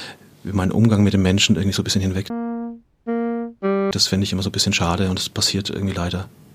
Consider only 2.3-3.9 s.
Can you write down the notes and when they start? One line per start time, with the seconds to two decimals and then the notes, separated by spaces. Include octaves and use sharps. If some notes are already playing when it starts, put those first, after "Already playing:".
Already playing: A#3
3.07 A#3
3.63 G3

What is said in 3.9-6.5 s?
Das fände ich immer so ein bisschen schade und das passiert irgendwie leider